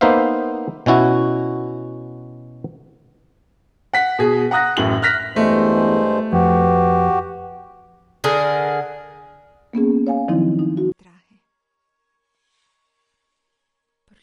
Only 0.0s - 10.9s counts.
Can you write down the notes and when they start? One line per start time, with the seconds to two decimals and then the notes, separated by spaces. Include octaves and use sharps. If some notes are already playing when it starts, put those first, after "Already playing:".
0.01 A#3 B3 D#4 C5 E5 F5
0.86 B2 C#4 E4 F#4
3.93 F#5 B6
4.19 B2 G#4
4.51 F#5 A#5 D#6 F#6 A#6
4.77 A1 F#2 A2 F#7
5.02 F6 F#6 A#6 B6 F7
5.36 E2 G2 G#3 A3 C5
6.33 F2 F#4 G4 B4
8.24 D3 G#4 A#4
9.73 A#3 B3 C#4 G#4
10.07 C#5 F5 G#5
10.28 D#3 F3 F#3 C4 D#4 E4
10.59 D#4
10.77 F#4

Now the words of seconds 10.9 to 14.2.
traje. Por